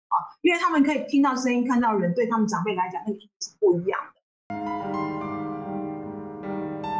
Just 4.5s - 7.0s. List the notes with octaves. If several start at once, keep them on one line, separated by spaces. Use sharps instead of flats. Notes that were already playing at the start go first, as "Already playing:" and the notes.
Already playing: G#2 F5
B5
D#3 G3
C6
G#2 D6
D#3 G3
G#2
D#3 G3
A5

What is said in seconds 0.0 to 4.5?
啊，因为他们可以听到声音、看到人，对他们长辈来讲，那个是不一样的。